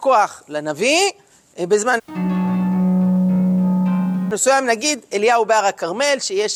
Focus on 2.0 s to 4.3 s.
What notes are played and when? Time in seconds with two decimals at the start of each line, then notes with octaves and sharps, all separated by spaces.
2.08 D#4
2.15 F#3 D4
2.29 C#4 D4
2.44 B2 C#4
2.53 D4
2.72 F#3
3.01 B2
3.28 D#3
3.58 A3
3.85 G#3 C4
4.14 G#3